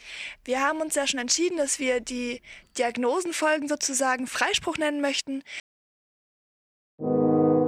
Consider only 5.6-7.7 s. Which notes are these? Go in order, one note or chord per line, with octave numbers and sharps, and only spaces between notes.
G#2 B2 D#3 B3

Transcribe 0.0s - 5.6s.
Wir haben uns ja schon entschieden, dass wir die Diagnosenfolgen sozusagen Freispruch nennen möchten,